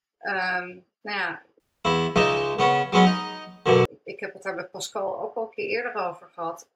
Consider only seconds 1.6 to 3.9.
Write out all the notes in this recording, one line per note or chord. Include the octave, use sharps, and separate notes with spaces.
E2 E4
C#2 G#3 D#4 E5
C#3 B3 C#4
F#3 G#3 B3 C#4
D#4
F#2 B2 D3